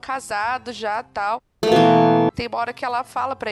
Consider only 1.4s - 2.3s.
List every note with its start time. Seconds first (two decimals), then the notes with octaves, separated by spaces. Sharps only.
1.63 A3
1.67 A#3
1.72 B2
1.76 E3